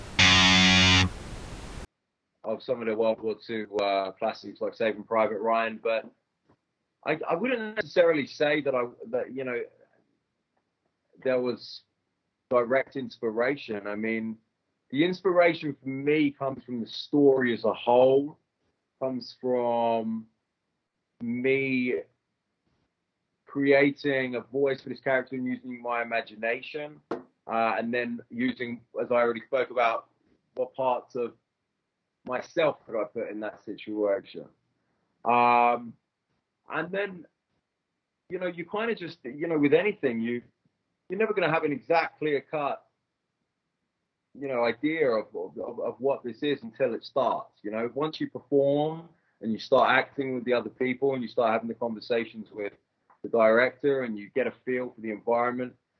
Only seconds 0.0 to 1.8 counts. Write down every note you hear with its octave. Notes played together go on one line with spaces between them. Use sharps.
F#2